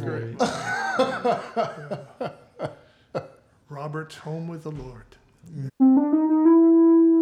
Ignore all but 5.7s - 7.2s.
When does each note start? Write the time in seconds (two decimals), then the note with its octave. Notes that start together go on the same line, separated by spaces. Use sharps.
5.80 C4
5.97 D4
6.13 D#4
6.29 D#4
6.45 E4